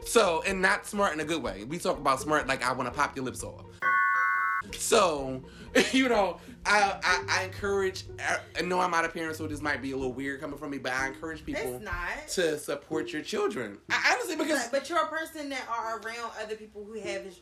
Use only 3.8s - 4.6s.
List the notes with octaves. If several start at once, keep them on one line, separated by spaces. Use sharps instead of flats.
C#6 F#6 G6 A6 B6 C7
E6 F#6 G6 C7
E6